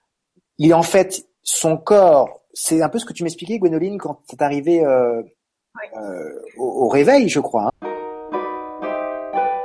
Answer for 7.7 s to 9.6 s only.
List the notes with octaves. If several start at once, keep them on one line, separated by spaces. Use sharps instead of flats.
D#4 F#4 A#4
D#4 F#4 B4 D5
D#4 G4 C5 E5
B4 D5 G5